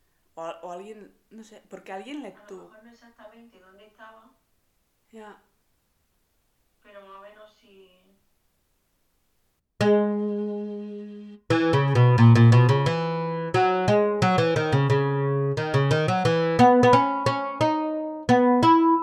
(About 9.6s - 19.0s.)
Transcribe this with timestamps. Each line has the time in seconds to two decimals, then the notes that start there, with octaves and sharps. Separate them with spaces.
9.81 G#3
11.50 E3
11.73 C#3
11.95 B2
12.18 A#2
12.35 A#2
12.52 B2
12.69 C#3
12.86 E3
13.54 F#3
13.88 G#3
14.22 F#3
14.38 E3
14.56 D#3
14.72 C#3
14.90 C#3
15.57 D#3
15.74 C#3
15.91 D#3
16.08 F#3
16.25 E3
16.59 B3
16.83 B3
16.93 C#4
17.26 C#4
17.61 D#4
18.29 B3
18.63 E4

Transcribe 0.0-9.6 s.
O, o alguien, no sé, porque alguien le A lo tuvo. mejor no exactamente dónde estaba, Ya, pero más o menos si...